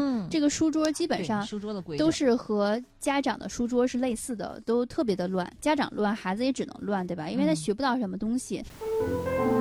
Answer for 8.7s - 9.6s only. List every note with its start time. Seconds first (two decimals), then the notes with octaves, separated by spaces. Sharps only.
8.81 A4
9.00 F1 B4
9.26 C5
9.38 B2 A3 C4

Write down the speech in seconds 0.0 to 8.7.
嗯这个书桌基本上书桌的规都是和家长的书桌是类似的，都特别的乱。家长乱，孩子也只能乱，对吧？因为他嗯学不到什么东西。